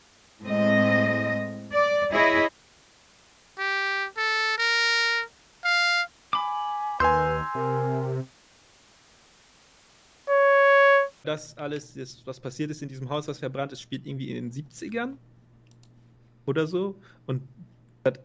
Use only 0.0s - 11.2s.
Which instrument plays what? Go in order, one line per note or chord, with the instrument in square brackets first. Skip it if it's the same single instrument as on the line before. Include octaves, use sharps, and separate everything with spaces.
[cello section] A2 G#3 C4 D#5
D5
E4 G#4 C#5 D#5
[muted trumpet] G4
A4
A#4
F5
[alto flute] G#5 [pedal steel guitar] B5 D6
[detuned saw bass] D#2 [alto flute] B4 [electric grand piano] G#5 C6 [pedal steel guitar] A#5 E6 G6
[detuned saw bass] C3 [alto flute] A#4
[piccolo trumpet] C#5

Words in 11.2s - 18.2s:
das alles, das, was passiert ist in diesem Haus, was verbrannt ist, spielt irgendwie in den 70ern oder so. Und das